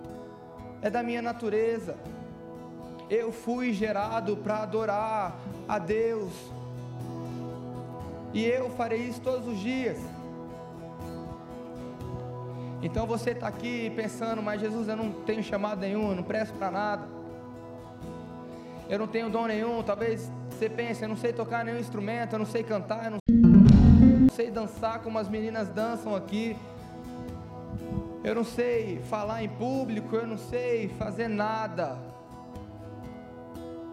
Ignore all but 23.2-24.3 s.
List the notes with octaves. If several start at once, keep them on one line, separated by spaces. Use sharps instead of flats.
A#3
F3
G3
E2 C#3 G#3
E1
A#3
C4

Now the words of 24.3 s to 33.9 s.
sei dançar como as meninas dançam aqui eu não sei falar em público, eu não sei fazer nada.